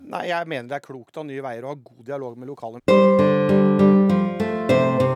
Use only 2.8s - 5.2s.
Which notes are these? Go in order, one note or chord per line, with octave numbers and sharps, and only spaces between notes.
G3 C5
D3
G3
G3
F3
A3
C3 C5
C3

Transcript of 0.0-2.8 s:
Nei, jeg mener det er klokt av Nye Veier å ha god dialog med lokale